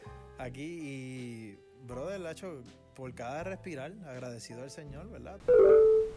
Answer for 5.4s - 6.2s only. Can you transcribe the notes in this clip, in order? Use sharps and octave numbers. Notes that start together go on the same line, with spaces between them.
B4
A4
G4
D5
A4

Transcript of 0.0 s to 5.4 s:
aquí y, brother, Lacho, por cada respirar, agradecido al Señor, ¿verdad?